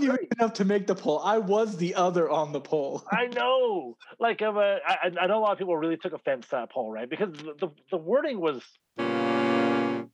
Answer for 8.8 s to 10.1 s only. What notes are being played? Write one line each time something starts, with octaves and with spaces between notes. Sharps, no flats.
A#2 C#3 G3 A#3 B3 C#4